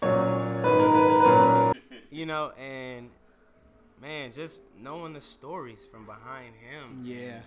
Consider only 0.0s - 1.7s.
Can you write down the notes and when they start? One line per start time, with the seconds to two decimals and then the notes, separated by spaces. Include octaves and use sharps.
0.02 A#2 F#3 C#4 C#5
0.64 G#2 D#3 G#3 B4
0.79 A#4
0.94 B4
1.10 A#4
1.20 B4
1.25 A#2 F#3 A#3 C#4 A#4